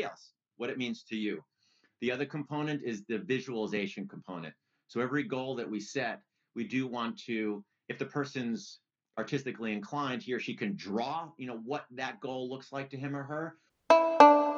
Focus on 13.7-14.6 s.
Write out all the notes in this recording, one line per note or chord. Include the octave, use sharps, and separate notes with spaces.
E4
D4